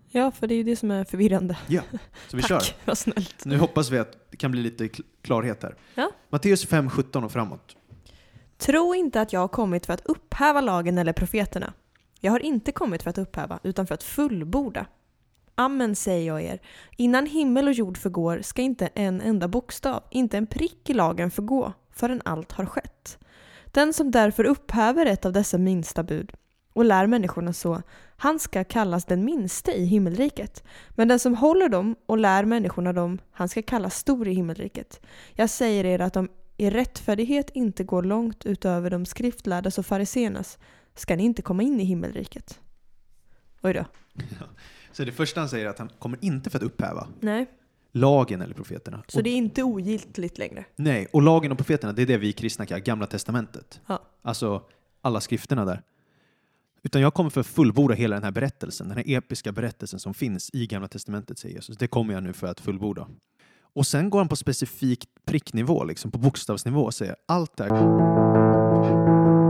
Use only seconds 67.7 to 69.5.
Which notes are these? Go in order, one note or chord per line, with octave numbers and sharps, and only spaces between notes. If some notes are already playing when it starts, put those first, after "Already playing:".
Already playing: A2
E3
E3
A2
A2
A2
E3
E3
E3
E3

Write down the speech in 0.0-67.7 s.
Ja, för det är ju det som är förvirrande. Ja, så vi Tack, kör. vad snällt. Nu hoppas vi att det kan bli lite kl- klarhet här. Ja. Matteus 5, 17 och framåt. Tro inte att jag har kommit för att upphäva lagen eller profeterna. Jag har inte kommit för att upphäva, utan för att fullborda. Amen säger jag er, innan himmel och jord förgår ska inte en enda bokstav, inte en prick i lagen förgå, förrän allt har skett. Den som därför upphäver ett av dessa minsta bud och lär människorna så, han ska kallas den minste i himmelriket. Men den som håller dem och lär människorna dem, han ska kallas stor i himmelriket. Jag säger er att om er rättfärdighet inte går långt utöver de skriftlärdas och fariséernas ska ni inte komma in i himmelriket. Oj då. Så det första han säger är att han kommer inte för att upphäva Nej, lagen eller profeterna. så och, det är inte ogiltigt längre. Nej, och lagen och profeterna det är det vi kristna kallar gamla testamentet. Ja. Alltså alla skrifterna där. Utan jag kommer för att fullborda hela den här berättelsen, den här episka berättelsen som finns i Gamla Testamentet, säger Jesus. Det kommer jag nu för att fullborda. Och sen går han på specifik pricknivå, liksom på bokstavsnivå och säger allt det här